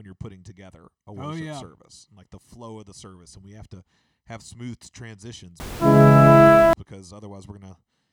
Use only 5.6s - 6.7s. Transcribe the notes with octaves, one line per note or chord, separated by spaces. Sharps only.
C#3 E3 G#3 E4